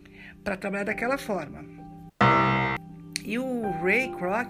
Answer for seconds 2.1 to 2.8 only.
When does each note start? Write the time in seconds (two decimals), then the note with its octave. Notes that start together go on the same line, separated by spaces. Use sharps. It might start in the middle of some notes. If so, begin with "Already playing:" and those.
2.21 C2